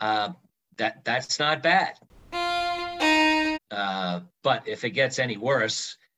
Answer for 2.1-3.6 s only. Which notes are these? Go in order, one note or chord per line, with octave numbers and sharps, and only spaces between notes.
F4
D#4